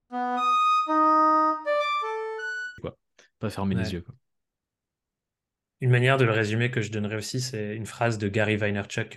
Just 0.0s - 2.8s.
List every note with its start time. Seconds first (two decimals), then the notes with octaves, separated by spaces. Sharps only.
0.12 B3
0.37 D#6
0.88 D#4
1.66 D5
1.80 D6
2.02 A4
2.39 F#6